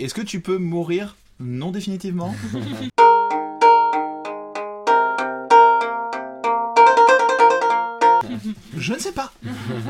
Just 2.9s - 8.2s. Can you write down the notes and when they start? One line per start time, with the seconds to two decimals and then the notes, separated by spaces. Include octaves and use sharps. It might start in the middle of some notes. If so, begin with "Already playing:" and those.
2.98 G#3 A#4
3.30 D#3
3.61 G#3 A#4
3.93 D#3
4.25 G#3
4.55 G#3
4.87 C3 A#4
5.18 C3
5.50 C3 A#4
5.81 A#3
6.13 C3
6.44 A#3
6.76 C3 A#4
6.86 C5
6.97 A#4
7.07 A#3 C5
7.19 A#4
7.29 C5
7.39 F3 A#4
7.50 C5
7.61 A#4
7.70 A#3
8.01 F3 A#4